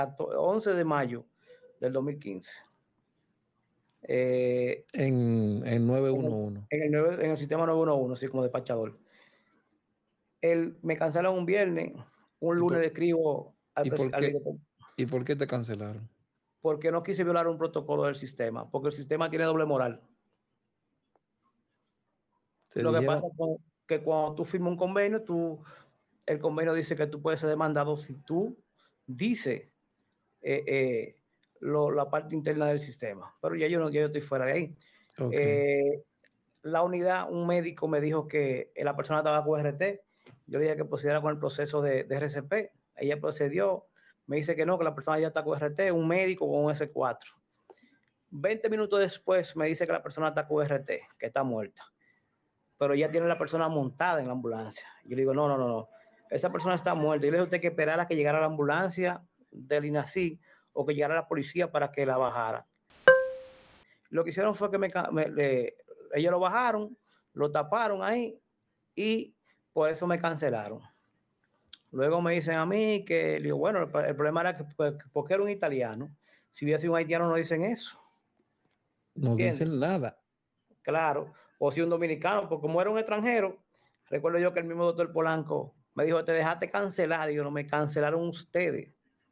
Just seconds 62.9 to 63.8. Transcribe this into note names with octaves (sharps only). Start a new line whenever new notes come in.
C5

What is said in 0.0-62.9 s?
11 de mayo del 2015. Eh, en, en 911. En el, en el, sistema 911, sí, como despachador. Él me cancelaron un viernes, un lunes le escribo al, ¿y por, qué, ¿Y por qué te cancelaron? Porque no quise violar un protocolo del sistema, porque el sistema tiene doble moral. Lo que pasa es que cuando tú firmas un convenio, tú, el convenio dice que tú puedes ser demandado si tú dices eh, eh, la parte interna del sistema. Pero ya yo, no, ya yo estoy fuera de ahí. Eh, la unidad, un médico me dijo que la persona estaba con RT. Yo le dije que procediera con el proceso de, de, RCP. Ella procedió. Me dice que no, que la persona ya está con RT, un médico con un S4. 20 minutos después me dice que la persona está con RT, que está muerta pero ya tiene la persona montada en la ambulancia. Yo le digo, no, no, no, no, esa persona está muerta. Yo le dije a usted que esperara que llegara la ambulancia del INACI o que llegara la policía para que la bajara.